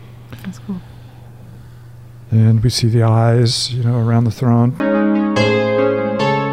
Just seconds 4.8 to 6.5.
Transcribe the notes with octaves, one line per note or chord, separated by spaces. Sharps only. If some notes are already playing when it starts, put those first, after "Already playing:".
Already playing: G#3 C#4 D#4
G#3
C#4
A2 G#4 C5
A2
C#4
G#3
C#3 A4 C#5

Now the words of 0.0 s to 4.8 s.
That's cool. And we see the eyes, you know, around the throne.